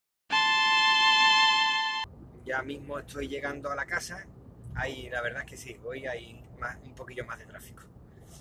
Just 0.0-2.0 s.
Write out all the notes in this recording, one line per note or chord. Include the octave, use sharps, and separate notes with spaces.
A5 C6